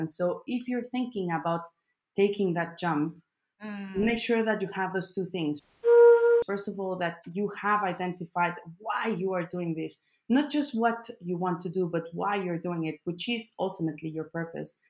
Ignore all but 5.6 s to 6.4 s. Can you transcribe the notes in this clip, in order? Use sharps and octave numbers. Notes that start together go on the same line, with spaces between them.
A#4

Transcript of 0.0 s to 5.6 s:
And so if you're thinking about taking that jump, mm. make sure that you have those two things.